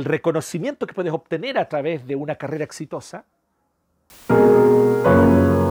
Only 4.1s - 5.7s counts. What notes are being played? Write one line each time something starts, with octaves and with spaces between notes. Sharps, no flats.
B2 G#3 C4 G#4 A#4
F#2 C#3 F3 A#3 B4 C#5